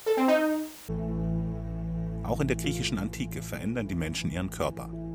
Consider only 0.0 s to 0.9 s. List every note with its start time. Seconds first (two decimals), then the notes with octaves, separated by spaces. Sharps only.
0.06 A4
0.17 C4
0.28 D#4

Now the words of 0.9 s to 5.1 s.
Auch in der griechischen Antike verändern die Menschen ihren Körper.